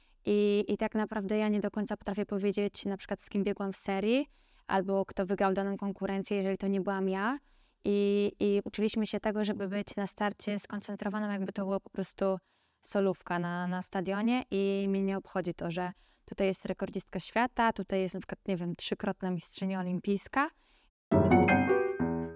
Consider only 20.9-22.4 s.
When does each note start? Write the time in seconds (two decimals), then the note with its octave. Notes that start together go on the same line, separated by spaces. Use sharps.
21.11 F#1 F#2 A2 D#3 G3 E5
21.30 F#1 E2 F3 F#3 F#5 C#7
21.48 G1 C2 F#5 G6 C7 D#7
21.67 F#4 G4 B4
21.99 E2